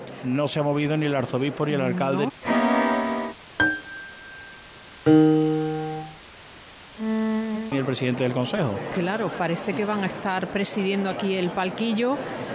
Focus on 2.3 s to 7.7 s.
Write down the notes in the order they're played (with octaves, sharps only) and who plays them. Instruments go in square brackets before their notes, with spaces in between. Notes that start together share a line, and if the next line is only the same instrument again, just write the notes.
[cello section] A#3 B3 C#4 D#4 E4 G4
[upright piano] G6
D#3
[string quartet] A3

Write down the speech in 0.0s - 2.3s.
No se ha movido ni el arzobispo, ni el alcalde, No.